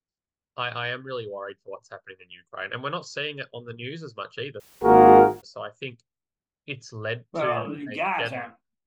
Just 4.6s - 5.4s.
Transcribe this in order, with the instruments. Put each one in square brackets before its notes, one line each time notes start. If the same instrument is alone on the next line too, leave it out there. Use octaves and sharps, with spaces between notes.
[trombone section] G#1 A#3 F4 F#4 G#4 A#4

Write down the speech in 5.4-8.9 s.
So I think it's led well, to Gaza.